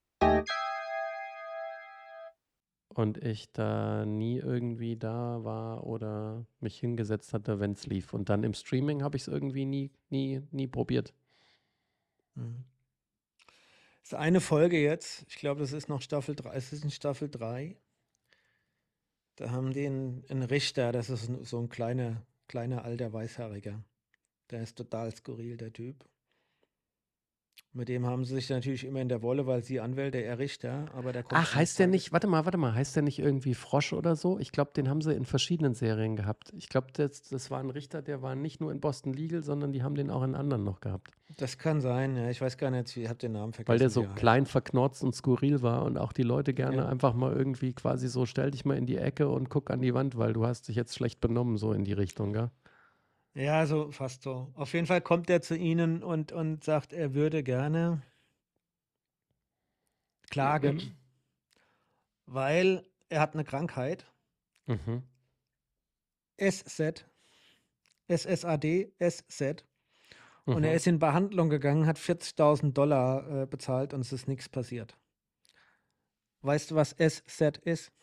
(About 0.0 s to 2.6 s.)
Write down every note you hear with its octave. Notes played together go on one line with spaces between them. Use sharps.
D#2 A3 G4 D#5 G#5 A#6
E5 G5 D#6 G#6 C7 D#7